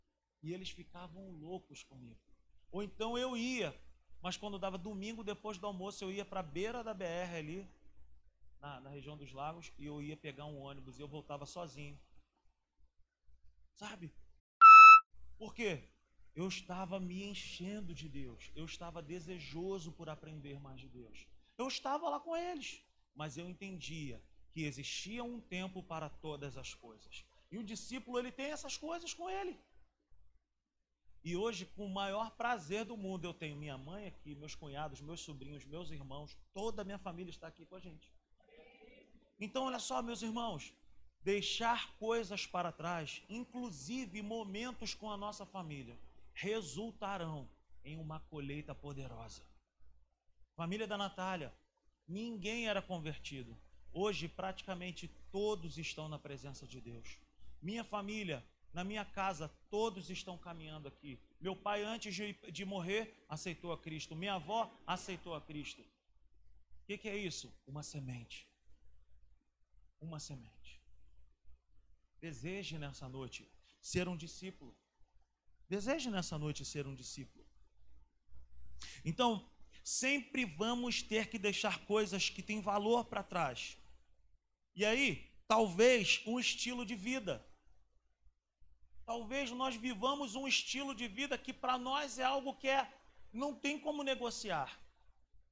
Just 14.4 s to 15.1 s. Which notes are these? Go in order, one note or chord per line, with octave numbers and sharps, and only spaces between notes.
E6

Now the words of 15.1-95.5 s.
Por quê? Eu estava me enchendo de Deus. Eu estava desejoso por aprender mais de Deus. Eu estava lá com eles, mas eu entendia que existia um tempo para todas as coisas. E o discípulo, ele tem essas coisas com ele. E hoje, com o maior prazer do mundo, eu tenho minha mãe aqui, meus cunhados, meus sobrinhos, meus irmãos, toda a minha família está aqui com a gente. Então, olha só, meus irmãos, deixar coisas para trás, inclusive momentos com a nossa família, resultarão em uma colheita poderosa. Família da Natália, ninguém era convertido. Hoje, praticamente todos estão na presença de Deus. Minha família, na minha casa, todos estão caminhando aqui. Meu pai, antes de, de morrer, aceitou a Cristo. Minha avó aceitou a Cristo. O que, que é isso? Uma semente uma semente. Deseje nessa noite ser um discípulo. Deseje nessa noite ser um discípulo. Então, sempre vamos ter que deixar coisas que têm valor para trás. E aí, talvez um estilo de vida. Talvez nós vivamos um estilo de vida que para nós é algo que é não tem como negociar.